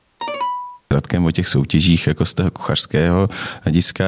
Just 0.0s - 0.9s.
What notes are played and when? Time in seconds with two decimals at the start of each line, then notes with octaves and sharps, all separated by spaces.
0.21 A#5
0.28 D5
0.34 C#5
0.41 B5